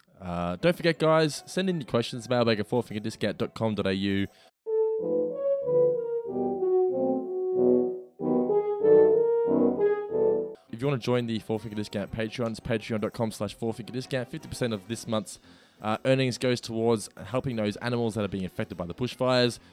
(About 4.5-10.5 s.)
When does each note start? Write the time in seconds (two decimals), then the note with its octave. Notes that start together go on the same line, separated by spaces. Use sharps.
4.67 A4
4.99 G#2 F3 A3 B4
5.31 C#5
5.63 D2 D3 F3 B4
5.95 A#4
6.27 E2 B2 G3 G4
6.59 F#4
6.90 B2 F#3 A3 C4
7.22 F#4
7.54 E2 B2 F#3
8.18 D#2 D#3 F#3 B3 G4
8.49 G#4
8.82 G2 D#3 F#3 A4
9.13 A#4
9.45 F#2 D#3 G3 B3
9.77 G#4
10.09 E2 B2 G3 A4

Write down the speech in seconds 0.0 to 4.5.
Uh, don't forget, guys, send in your questions, mailbag at fourfingerdiscount.com.au.